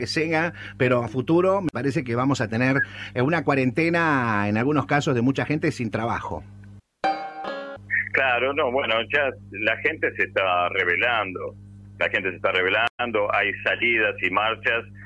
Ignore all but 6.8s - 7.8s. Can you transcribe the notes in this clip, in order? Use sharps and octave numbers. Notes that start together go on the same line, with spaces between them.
D#3 G5
G#3 C#4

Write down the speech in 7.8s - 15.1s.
Claro, no, bueno, ya la gente se está revelando, la gente se está revelando, hay salidas y marchas